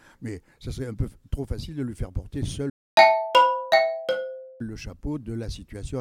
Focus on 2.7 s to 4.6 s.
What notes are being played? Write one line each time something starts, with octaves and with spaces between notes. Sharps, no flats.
E5 G5 A5
C5 B5
E5 G5
C5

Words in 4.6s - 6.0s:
le chapeau de la situation